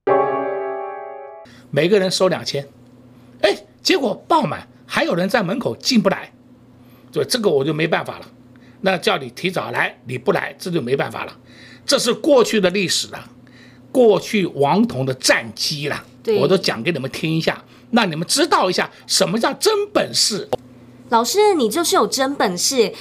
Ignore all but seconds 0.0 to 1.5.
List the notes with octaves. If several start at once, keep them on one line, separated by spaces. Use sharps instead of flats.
G4 G#4 C#5 D5 E5 C#6